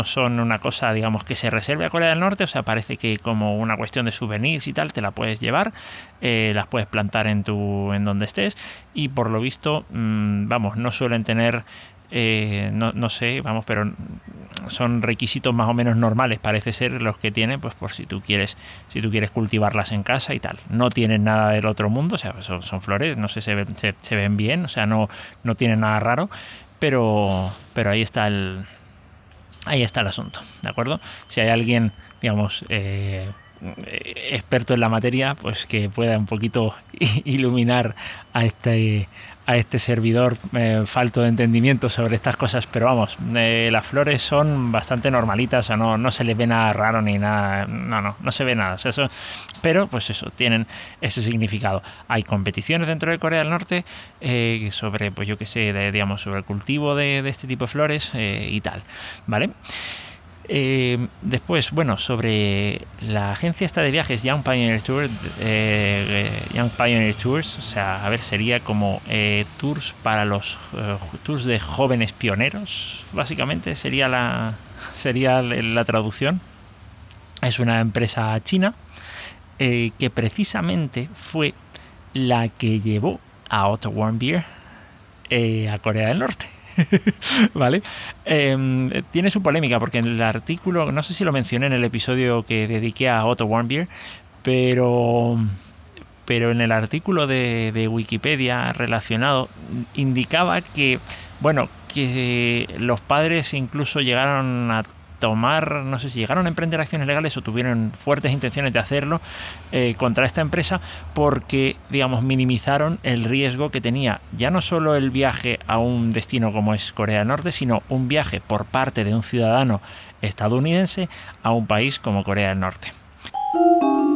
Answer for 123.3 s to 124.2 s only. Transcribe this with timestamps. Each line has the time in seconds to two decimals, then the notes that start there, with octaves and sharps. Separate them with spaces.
123.34 G5 G#5
123.54 E4 F4 F5
123.81 C#4 D#4 G4 E5 G#5
123.94 D4 F4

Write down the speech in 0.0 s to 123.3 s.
son una cosa, digamos, que se reserve a Corea del Norte, o sea, parece que como una cuestión de souvenirs y tal, te la puedes llevar, eh, las puedes plantar en tu, en donde estés, y por lo visto, mm, vamos, no suelen tener eh, no, no, sé, vamos, pero son requisitos más o menos normales, parece ser los que tiene, pues por si tú quieres, si tú quieres cultivarlas en casa y tal. No tienen nada del otro mundo, o sea, son, son flores, no sé, se ven, se, ven bien, o sea, no, no tienen nada raro, pero, pero ahí está el, ahí está el asunto, ¿de acuerdo? Si hay alguien, digamos, eh, experto en la materia, pues que pueda un poquito iluminar a este, a este servidor eh, falto de entendimiento sobre estas cosas, pero vamos, eh, las flores son bastante normalitas, o no, no se les ve nada raro ni nada, no, no, no se ve nada, eso, pero pues eso, tienen ese significado. Hay competiciones dentro de Corea del Norte eh, sobre, pues yo que sé, digamos, sobre el cultivo de, este tipo de flores y tal, ¿vale? Eh, después, bueno, sobre la agencia esta de viajes Young Pioneer Tour, eh, eh, Young Pioneer Tours, o sea, a ver, sería como tours para los tours de jóvenes pioneros, básicamente sería la sería la traducción. Es una empresa china que precisamente fue la que llevó a Otto Warmbier a Corea del Norte. ¿Vale? Em, tiene su polémica porque en el artículo, no sé si lo mencioné en el episodio que dediqué a Otto Warmbier, pero pero en el artículo de, de, Wikipedia relacionado indicaba que, bueno, que los padres incluso llegaron a tomar, no sé si llegaron a emprender acciones legales o tuvieron fuertes intenciones de hacerlo eh, contra esta empresa porque, digamos, minimizaron el riesgo que tenía ya no solo el viaje a un destino como es Corea del Norte, sino un viaje por parte de un ciudadano estadounidense a un país como Corea del Norte.